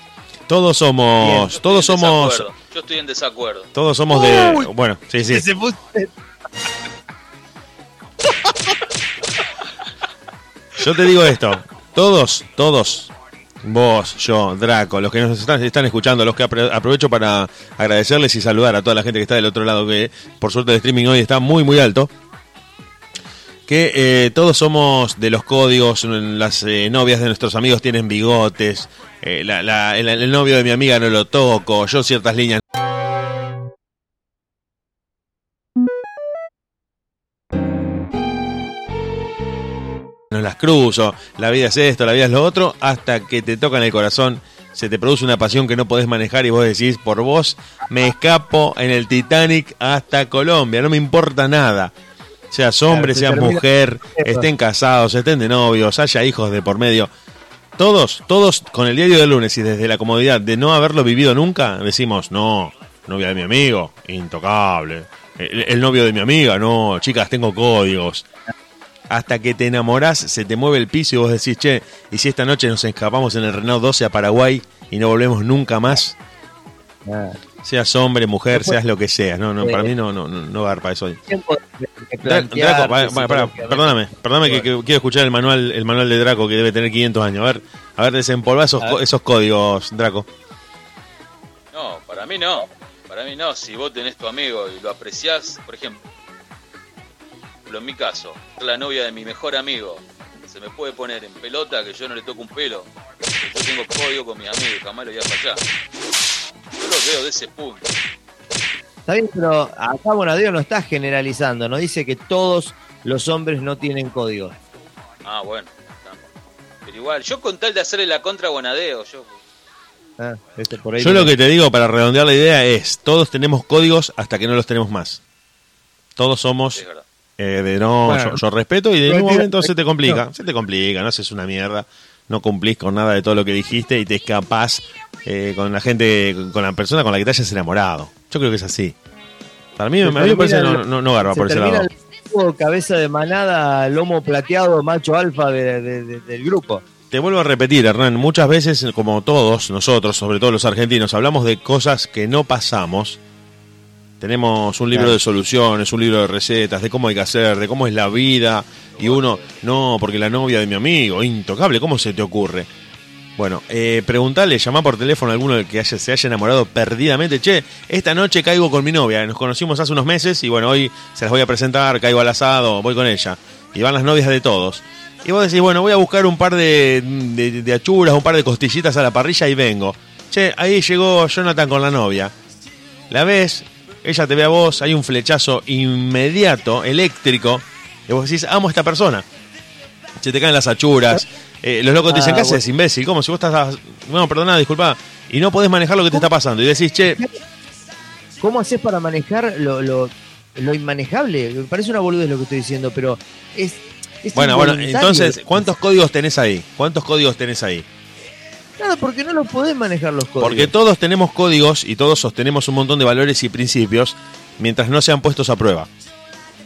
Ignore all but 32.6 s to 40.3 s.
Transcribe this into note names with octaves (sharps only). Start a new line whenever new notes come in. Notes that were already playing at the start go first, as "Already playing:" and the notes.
B2 C4 G4 B4 C#5 G5 C#6
B3
B4
G#5
D5
E5
F2 D#3 F#3 C4 C#4
F1 A#3 B3 F4 G#4 G5
F#1 A4 A#4
C2